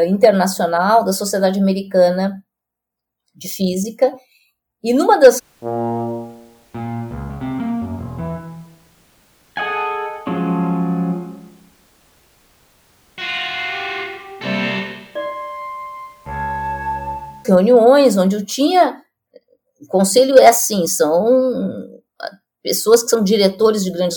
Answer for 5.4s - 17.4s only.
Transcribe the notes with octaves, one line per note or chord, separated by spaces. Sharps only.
A#2
A#2
C#2
C#2
C3
A#3
F#2
E1
E3
G#4 A4 D#5 F#5 G#5
F3 F#3 G#3 C#4
F4 F#4
G4
C3 G3 A#3 A4 C5
D5 C6
C#2 C#5 A5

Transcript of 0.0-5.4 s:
internacional da Sociedade Americana de Física e numa das